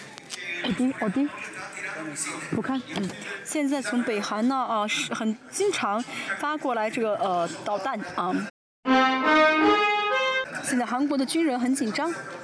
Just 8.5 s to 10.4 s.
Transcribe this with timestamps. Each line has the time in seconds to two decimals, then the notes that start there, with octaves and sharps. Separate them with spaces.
8.86 C4
9.21 D#4
9.61 G#4
10.11 C5